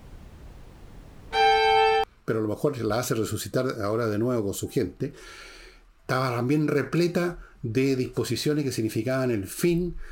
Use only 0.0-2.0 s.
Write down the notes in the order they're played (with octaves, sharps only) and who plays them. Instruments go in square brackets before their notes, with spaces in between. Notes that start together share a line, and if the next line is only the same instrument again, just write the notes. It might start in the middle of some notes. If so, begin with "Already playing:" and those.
[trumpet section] A4 [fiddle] G5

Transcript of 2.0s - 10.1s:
pero a lo mejor la hace resucitar ahora de nuevo con su gente, estaba también repleta de disposiciones que significaban el fin